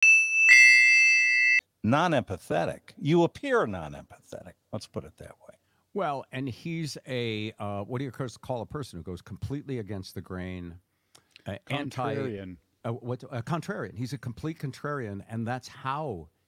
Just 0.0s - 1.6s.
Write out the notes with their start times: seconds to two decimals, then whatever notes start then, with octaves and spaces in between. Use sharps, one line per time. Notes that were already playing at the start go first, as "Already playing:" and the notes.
0.03 E7
0.49 B6 C7 E7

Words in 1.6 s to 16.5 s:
non empathetic. You appear non empathetic. Let's put it that way. Well, and he's a uh, what do you call a person who goes completely against the grain, uh, anti, Contrarian. uh, what a contrarian. He's a complete contrarian, and that's how